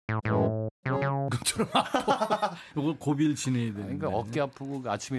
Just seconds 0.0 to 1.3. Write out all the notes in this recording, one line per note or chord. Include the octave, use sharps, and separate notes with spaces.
A2
F#2 A2 E3 G#3
C3 F#3 C#4 G#4 C#5
C#3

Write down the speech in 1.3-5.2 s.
것처럼 아파. 이걸 고비를 지내야 되는데. 그러니까 어깨 아프고 아침에